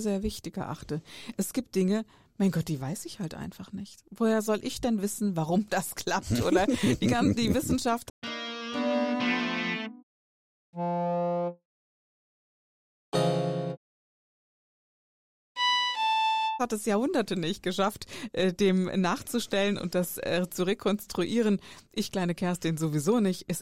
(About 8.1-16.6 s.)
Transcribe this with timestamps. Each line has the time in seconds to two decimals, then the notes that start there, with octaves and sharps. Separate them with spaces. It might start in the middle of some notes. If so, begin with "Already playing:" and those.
8.24 A#3 D#4 B4
8.74 B3 D4 F#4 A4
9.20 F3 A3 C5
10.76 F3
13.13 C#3 E3 F3 D#5
15.58 B5
15.97 A5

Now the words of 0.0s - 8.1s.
sehr wichtig erachte. Es gibt Dinge, mein Gott, die weiß ich halt einfach nicht. Woher soll ich denn wissen, warum das klappt? Oder die, ganze, die Wissenschaft